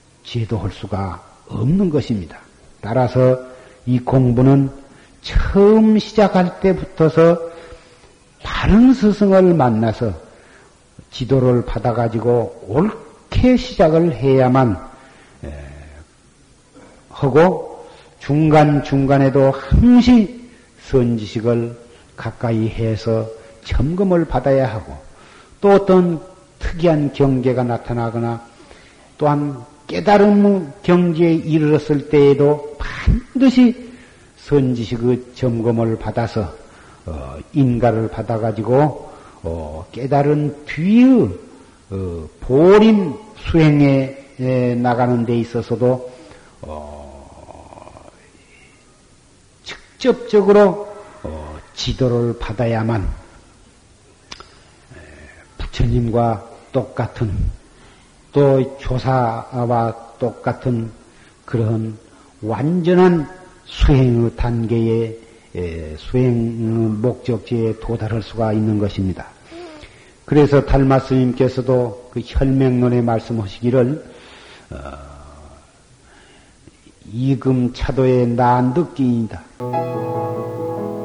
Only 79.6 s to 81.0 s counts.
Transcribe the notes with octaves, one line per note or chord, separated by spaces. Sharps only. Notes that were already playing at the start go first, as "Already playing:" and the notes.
Already playing: B2
E3 E5 G#5
A2
A2
A2
E3
G#3